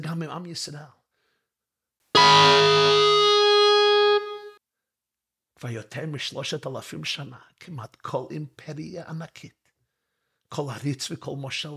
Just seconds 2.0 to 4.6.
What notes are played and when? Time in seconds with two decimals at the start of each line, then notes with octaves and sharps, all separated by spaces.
2.15 G#4 B5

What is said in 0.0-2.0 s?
גם עם עם ישראל.